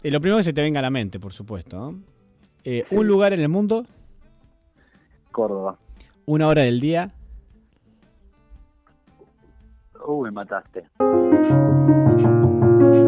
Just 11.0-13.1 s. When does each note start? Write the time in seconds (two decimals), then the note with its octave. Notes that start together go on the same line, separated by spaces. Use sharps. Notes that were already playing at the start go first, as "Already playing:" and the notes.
Already playing: C4 G#4
11.13 F4
11.32 D#4
11.50 C#3
11.68 C#3
11.88 D#4
12.06 A#2
12.24 A#2
12.43 A#2
12.62 A#2
12.80 C#4